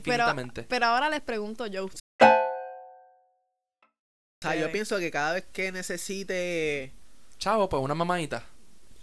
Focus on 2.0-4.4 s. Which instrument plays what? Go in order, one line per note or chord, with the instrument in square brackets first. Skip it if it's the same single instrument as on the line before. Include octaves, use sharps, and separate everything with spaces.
[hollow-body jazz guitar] C5 E5 F#5 G#5 A5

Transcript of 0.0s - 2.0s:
Pero, Infinitamente. pero ahora les pregunto yo a O ustedes.